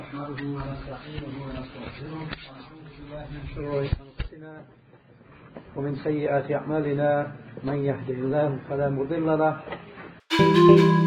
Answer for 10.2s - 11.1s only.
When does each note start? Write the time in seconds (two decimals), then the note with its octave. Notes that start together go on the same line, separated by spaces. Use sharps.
10.31 E4
10.39 E3 G3
10.54 F4
10.69 E3 G3
10.77 E4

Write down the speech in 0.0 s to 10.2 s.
نحمده ونستعينه ونستغفره ومن سيئات أعمالنا من يهده الله فلا مضل له